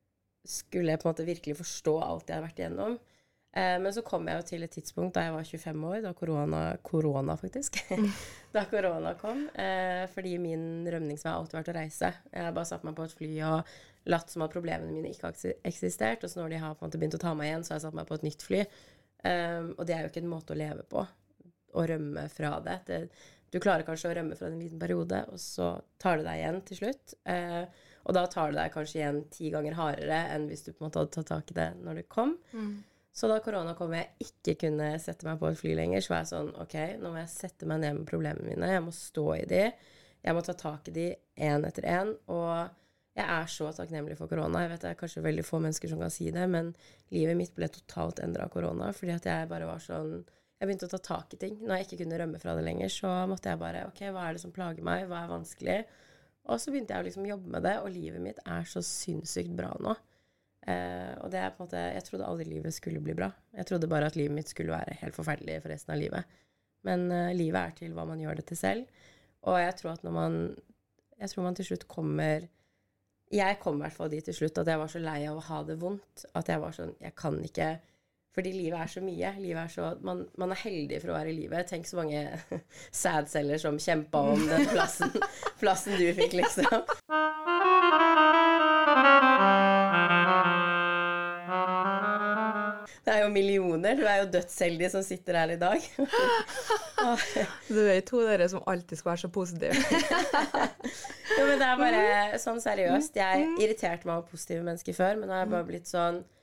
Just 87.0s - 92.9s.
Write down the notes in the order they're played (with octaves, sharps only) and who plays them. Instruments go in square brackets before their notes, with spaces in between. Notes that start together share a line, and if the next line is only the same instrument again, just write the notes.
[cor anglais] D#4
F4
G4
F#4
F4
D#4
E4
D#4
E4
D#4
D4
C4
C#4
C4
G3
F3
F3
F#3
F3
F#3
F#3
G3
G#3
G#3
A3
G#3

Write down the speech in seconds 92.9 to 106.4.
Det er jo millioner. Du er jo dødsheldig som sitter her i dag. Du er to av dere som alltid skal være så positive. Jo, men det er bare sånn seriøst. Jeg irriterte meg over positive mennesker før, men nå har jeg bare blitt sånn